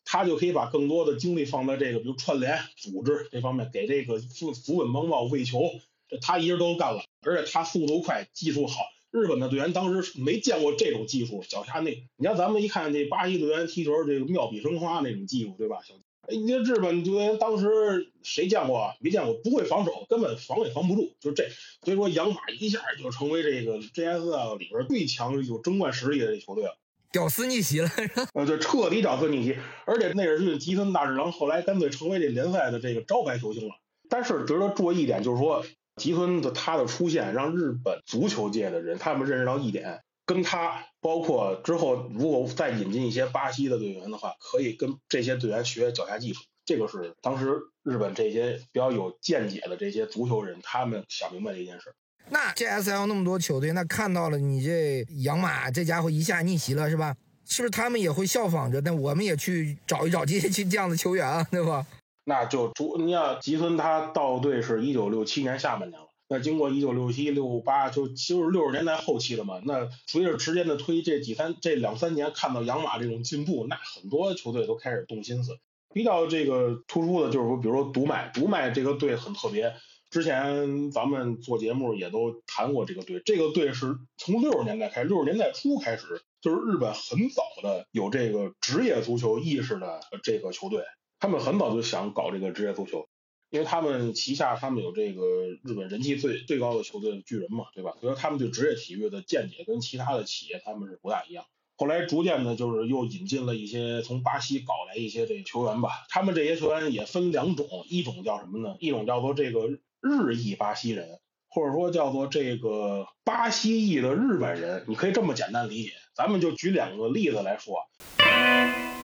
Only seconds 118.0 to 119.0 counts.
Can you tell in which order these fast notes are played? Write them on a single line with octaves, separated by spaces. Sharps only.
D5 C5 E4 D#5 B3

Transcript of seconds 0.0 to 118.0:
他就可以把更多的精力放在这个，比如串联、组织这方面，给这个福福本邦茂喂球，这他一人都干了，而且他速度快，技术好。日本的队员当时没见过这种技术，脚下那，你看咱们一看这巴西队员踢球，这个妙笔生花那种技术，对吧？小，哎，你这日本队员当时谁见过？没见过，不会防守，根本防也防不住，就这。所以说，养马一下就成为这个 JSL 里边最强、有争冠实力的球队了。屌丝逆袭了，呃，对彻底屌丝逆袭，而且内尔逊吉森大治郎后来干脆成为这联赛的这个招牌球星了。但是值得注意一点，就是说吉村的他的出现，让日本足球界的人他们认识到一点，跟他包括之后如果再引进一些巴西的队员的话，可以跟这些队员学脚下技术。这个是当时日本这些比较有见解的这些足球人他们想明白的一件事。那 GSL 那么多球队，那看到了你这养马这家伙一下逆袭了，是吧？是不是他们也会效仿着？那我们也去找一找这些 这样的球员啊，对吧？那就主你看吉村他到队是一九六七年下半年了，那经过一九六七六八就就是六十年代后期了嘛。那随着时间的推，这几三这两三年看到养马这种进步，那很多球队都开始动心思。比较这个突出的就是说，比如说独麦，独麦这个队很特别。之前咱们做节目也都谈过这个队，这个队是从六十年代开，六十年代初开始，就是日本很早的有这个职业足球意识的这个球队，他们很早就想搞这个职业足球，因为他们旗下他们有这个日本人气最最高的球队巨人嘛，对吧？所以他们对职业体育的见解跟其他的企业他们是不大一样。后来逐渐的，就是又引进了一些从巴西搞来一些这个球员吧，他们这些球员也分两种，一种叫什么呢？一种叫做这个。日裔巴西人，或者说叫做这个巴西裔的日本人，你可以这么简单理解。咱们就举两个例子来说。